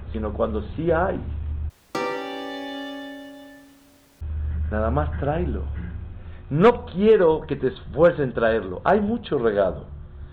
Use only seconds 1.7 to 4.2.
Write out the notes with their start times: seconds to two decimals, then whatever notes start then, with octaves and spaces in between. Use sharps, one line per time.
1.95 C#4 E4 G4 B4 D5 D6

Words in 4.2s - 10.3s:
Nada más tráelo. No quiero que te esfuerces en traerlo. Hay mucho regado.